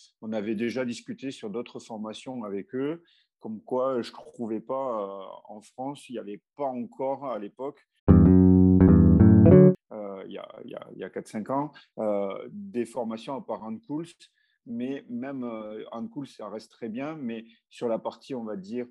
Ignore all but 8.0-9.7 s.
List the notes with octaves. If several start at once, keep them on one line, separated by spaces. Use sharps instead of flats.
E2 G2
F#2
F#2
E2 G2
F#2 A2
E3
D3 F#3